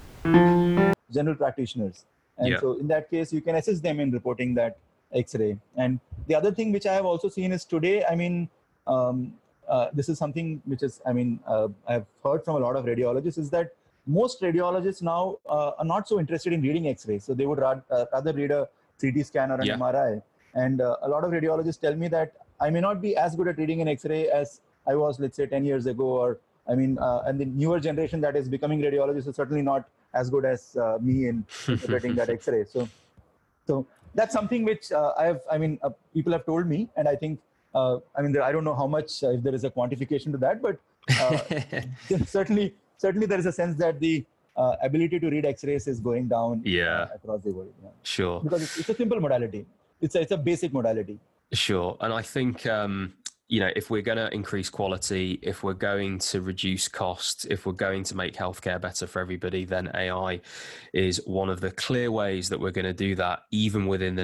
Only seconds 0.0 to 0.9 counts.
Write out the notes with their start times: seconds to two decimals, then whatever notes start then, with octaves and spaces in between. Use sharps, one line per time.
0.25 E3
0.34 F3
0.77 G3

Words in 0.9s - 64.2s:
general practitioners and yeah. so in that case you can assist them in reporting that x-ray and the other thing which i have also seen is today i mean um, uh, this is something which is i mean uh, i've heard from a lot of radiologists is that most radiologists now uh, are not so interested in reading x-rays so they would rather, uh, rather read a ct scan or an yeah. mri and uh, a lot of radiologists tell me that I may not be as good at reading an X-ray as I was, let's say, 10 years ago, or I mean, uh, and the newer generation that is becoming radiologists is certainly not as good as uh, me in interpreting that X-ray. So, so that's something which uh, I have. I mean, uh, people have told me, and I think, uh, I mean, I don't know how much uh, if there is a quantification to that, but certainly, certainly there is a sense that the ability to read X-rays is going down. Yeah. across the world. Yeah. Sure. Because it's, it's a simple modality. It's a, it's a basic modality. Sure. And I think um, you know, if we're going to increase quality, if we're going to reduce costs, if we're going to make healthcare better for everybody, then AI is one of the clear ways that we're going to do that, even within the